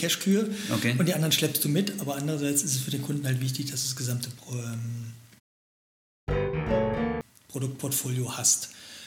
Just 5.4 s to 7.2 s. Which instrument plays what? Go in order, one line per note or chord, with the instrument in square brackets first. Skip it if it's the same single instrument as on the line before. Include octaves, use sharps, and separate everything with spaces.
[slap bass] G1 B2 [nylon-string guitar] G4 B4 C5
[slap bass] D2 D#3
[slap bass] F#1 A#2 F#3 [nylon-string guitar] A3 A4 C#5
[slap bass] D2 D3 [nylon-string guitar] E3 A#3